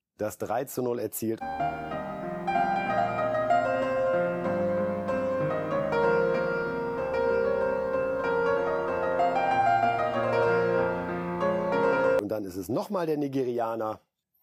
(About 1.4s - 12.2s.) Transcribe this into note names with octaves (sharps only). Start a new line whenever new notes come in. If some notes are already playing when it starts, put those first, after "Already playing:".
Already playing: D#2 A#3 C#4 G5
D#3 F5
C2 D#5
F3
G5
C2 F5
G5
A#2 D#5
F5
C3 D#5
D#5
C4 F5
C5
C3 C5
F3
G2 C5
G#3
C4 C5
D#3
D#5
C#2 C#5
A#4
F3 C5
A#3 A#4
C3
D#2 C5
A#4
G3 C5
C#5
C4 C5
C#3 C5
C5
F2 A#4
C#5
F3
D#5
F2 C5
D#5
C3 F5
G5
A#2 G5
F5
A#3 F5
D#5
A#2 C#5
C5
A#4
F3 C5
F2
F3
G#3 C#5
C#3 A#4
C5
A#4
C5